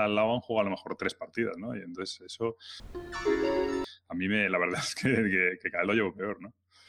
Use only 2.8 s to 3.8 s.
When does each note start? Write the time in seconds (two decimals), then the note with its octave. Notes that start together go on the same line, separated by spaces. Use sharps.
2.95 F4
3.12 A#5 C#6 D6 E6 F#6 A6
3.25 C#4 E4 F#4 G#4
3.42 G#4 C#5 A#5 B5
3.56 C#4 F#4
3.69 E6 A6